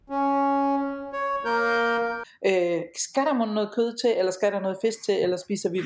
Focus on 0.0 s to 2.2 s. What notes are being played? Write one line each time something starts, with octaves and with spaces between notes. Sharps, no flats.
C#4
C#5
A#3 A#4 G6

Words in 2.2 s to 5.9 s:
Øh, skal der noget kød til, eller skal der noget fisk til, eller spiser vi